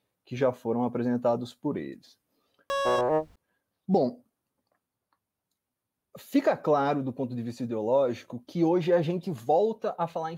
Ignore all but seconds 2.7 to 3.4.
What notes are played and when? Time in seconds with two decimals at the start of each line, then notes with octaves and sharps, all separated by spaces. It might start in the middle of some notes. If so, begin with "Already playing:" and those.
Already playing: C#5
2.85 B2
2.98 B2
3.09 D#3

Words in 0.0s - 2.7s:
que já foram apresentados por eles.